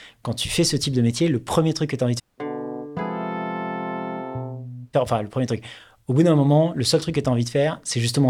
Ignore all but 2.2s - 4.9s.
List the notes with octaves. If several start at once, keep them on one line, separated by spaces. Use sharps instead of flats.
B2 D3
C3 F3 G#3 B3 E4 F4 G#4 A4
B2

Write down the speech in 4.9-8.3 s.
faire, enfin le premier truc, au bout d'un moment, le seul truc que tu as envie de faire, c'est justement